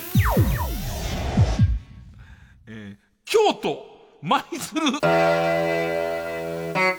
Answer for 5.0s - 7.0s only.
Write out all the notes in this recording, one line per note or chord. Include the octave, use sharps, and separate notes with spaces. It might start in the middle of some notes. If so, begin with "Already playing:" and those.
E2
F#3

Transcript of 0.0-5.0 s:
えー京都、舞鶴